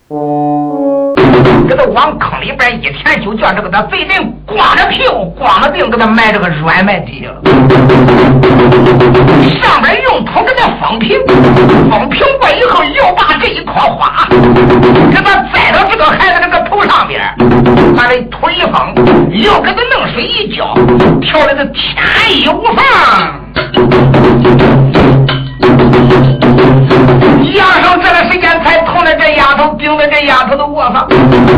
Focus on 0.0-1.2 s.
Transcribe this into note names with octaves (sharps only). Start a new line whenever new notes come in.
D3
C#4